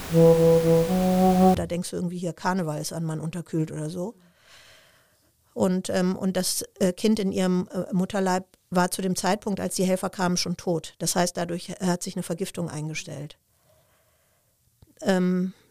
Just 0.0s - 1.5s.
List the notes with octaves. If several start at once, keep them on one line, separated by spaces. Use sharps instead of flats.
E3
E3
E3
F#3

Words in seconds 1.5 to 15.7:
Da denkst du irgendwie hier Karneval ist an man unterkühlt oder so. Und, ähm, und das äh, Kind in ihrem äh, Mutterleib war zu dem Zeitpunkt, als die Helfer kamen, schon tot. Das heißt, dadurch hat sich eine Vergiftung eingestellt. Ähm,